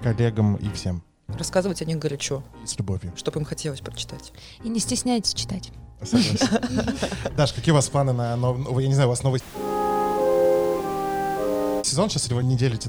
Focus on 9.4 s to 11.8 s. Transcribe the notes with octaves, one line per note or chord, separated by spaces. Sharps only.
D3 G3 C4 F4 G#4
F3 C4 D#4 G#4 C5
D#3 G3 C4 G4
G3 D4 G#4 C5 D#5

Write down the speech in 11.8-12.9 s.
сезон сейчас, или вы не делите